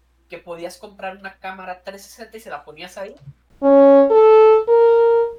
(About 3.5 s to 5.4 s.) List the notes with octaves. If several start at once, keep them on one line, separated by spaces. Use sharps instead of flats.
C#4
A4
A#4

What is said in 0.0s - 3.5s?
que podías comprar una cámara 360 y se la ponías ahí